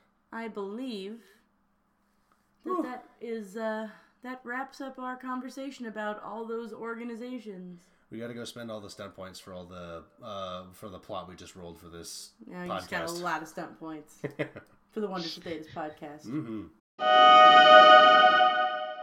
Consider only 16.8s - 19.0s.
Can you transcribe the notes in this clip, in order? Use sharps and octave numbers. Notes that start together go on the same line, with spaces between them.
D#5 F#5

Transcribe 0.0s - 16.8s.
I believe that that is uh, that wraps up our conversation about all those organizations. We got to go spend all the stunt points for all the uh, for the plot we just rolled for this Now you just got a lot of stunt points for the Wonders of Thedas podcast. mm-hmm.